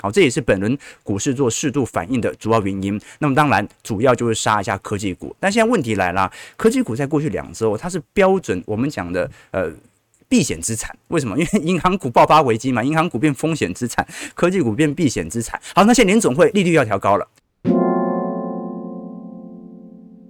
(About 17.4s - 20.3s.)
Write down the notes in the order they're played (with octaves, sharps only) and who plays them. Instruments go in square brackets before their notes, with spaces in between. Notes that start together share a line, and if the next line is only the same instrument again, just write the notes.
[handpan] F3 F#3 A3 B3 C4 F4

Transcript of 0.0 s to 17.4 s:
好，这也是本轮股市做适度反应的主要原因。那么当然，主要就是杀一下科技股。但现在问题来了，科技股在过去两周，它是标准我们讲的呃。避险资产为什么？因为银行股爆发危机嘛，银行股变风险资产，科技股变避险资产。好，那现在联总会利率要调高了。